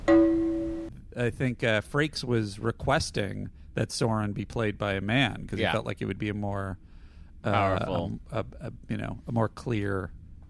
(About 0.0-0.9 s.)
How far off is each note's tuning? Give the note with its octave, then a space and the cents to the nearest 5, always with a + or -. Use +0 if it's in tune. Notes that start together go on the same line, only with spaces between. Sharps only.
E4 +0 C#5 +40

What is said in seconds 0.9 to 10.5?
the I think uh, Frakes was requesting that Soren be played by a man because Yeah. he felt like it would be a more uh, Powerful. a, a, a- you know, a more clear